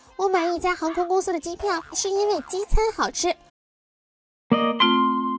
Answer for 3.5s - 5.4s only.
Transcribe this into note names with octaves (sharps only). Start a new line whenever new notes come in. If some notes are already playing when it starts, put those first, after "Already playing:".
A#3 D5 D#5
A3 C4 F4 C6